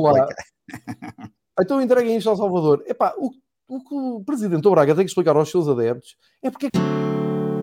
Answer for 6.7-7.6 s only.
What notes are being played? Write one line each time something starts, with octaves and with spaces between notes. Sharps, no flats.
D3 F#3 A3 C4